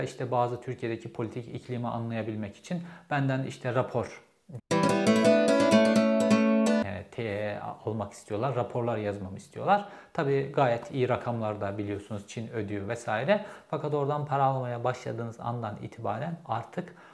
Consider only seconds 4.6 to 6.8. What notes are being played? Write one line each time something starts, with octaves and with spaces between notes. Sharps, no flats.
E3 G3
C#4
G3 B3
A3 C#4
E4
B3 D4
C#4 E4
D4
A3 C#4
D4
A3 C#4
B3
A3 C#4
B3 D4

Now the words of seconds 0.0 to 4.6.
işte bazı Türkiye'deki politik iklimi anlayabilmek için benden işte rapor